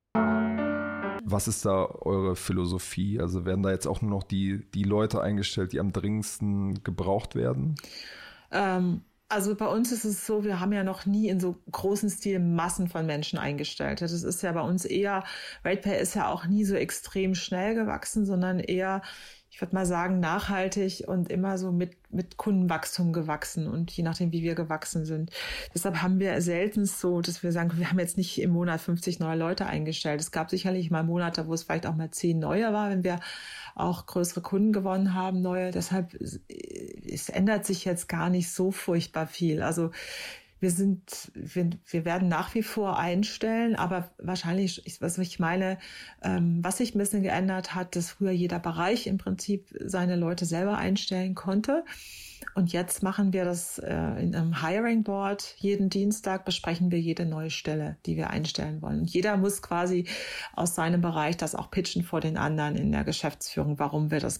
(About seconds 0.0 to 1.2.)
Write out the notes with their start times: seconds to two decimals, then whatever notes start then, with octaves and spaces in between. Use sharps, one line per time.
0.15 F#2 A3
0.58 D4
1.02 G3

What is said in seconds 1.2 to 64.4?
Was ist da eure Philosophie? Also werden da jetzt auch nur noch die, die Leute eingestellt, die am dringendsten gebraucht werden? Ähm, also bei uns ist es so, wir haben ja noch nie in so großen Stil Massen von Menschen eingestellt. Das ist ja bei uns eher, RatePay ist ja auch nie so extrem schnell gewachsen, sondern eher ich würde mal sagen, nachhaltig und immer so mit, mit Kundenwachstum gewachsen und je nachdem, wie wir gewachsen sind. Deshalb haben wir selten so, dass wir sagen, wir haben jetzt nicht im Monat 50 neue Leute eingestellt. Es gab sicherlich mal Monate, wo es vielleicht auch mal zehn neue war, wenn wir auch größere Kunden gewonnen haben, neue. Deshalb, es ändert sich jetzt gar nicht so furchtbar viel. Also wir sind, wir, wir werden nach wie vor einstellen, aber wahrscheinlich, was ich meine, ähm, was sich ein bisschen geändert hat, dass früher jeder Bereich im Prinzip seine Leute selber einstellen konnte. Und jetzt machen wir das äh, in einem Hiring Board. Jeden Dienstag besprechen wir jede neue Stelle, die wir einstellen wollen. Und jeder muss quasi aus seinem Bereich das auch pitchen vor den anderen in der Geschäftsführung, warum wir das